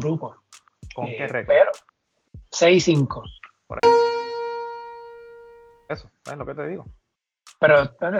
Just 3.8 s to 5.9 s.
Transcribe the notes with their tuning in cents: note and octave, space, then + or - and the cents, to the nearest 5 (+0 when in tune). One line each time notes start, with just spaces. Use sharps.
A#4 +10